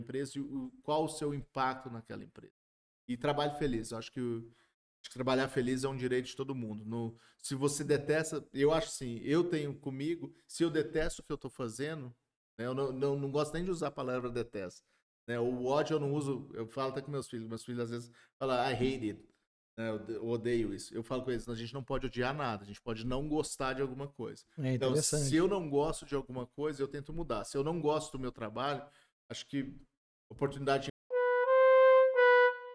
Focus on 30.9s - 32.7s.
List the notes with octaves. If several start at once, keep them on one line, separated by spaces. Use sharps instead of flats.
B4
C5
B4